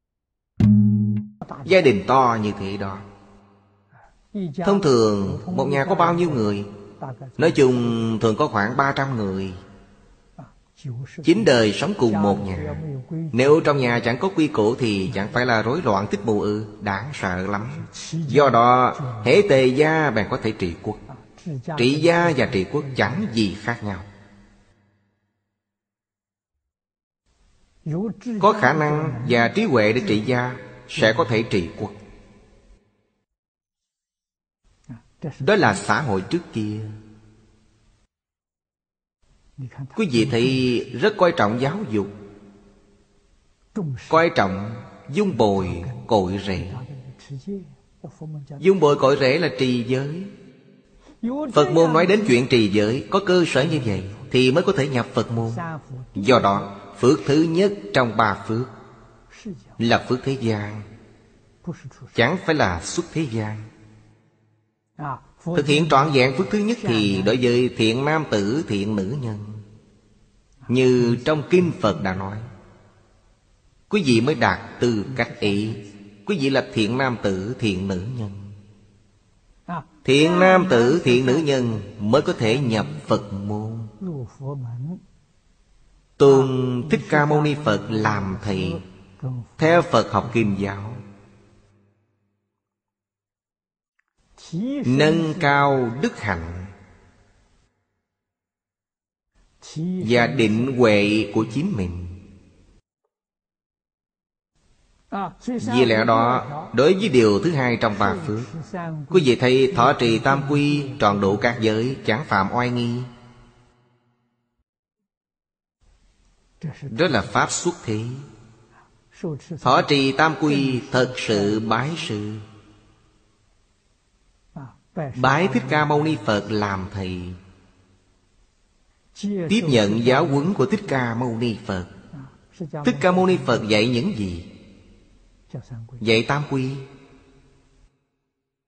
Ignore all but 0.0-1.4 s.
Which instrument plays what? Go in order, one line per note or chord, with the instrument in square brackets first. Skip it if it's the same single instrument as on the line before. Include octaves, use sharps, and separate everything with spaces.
[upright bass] A2 G#3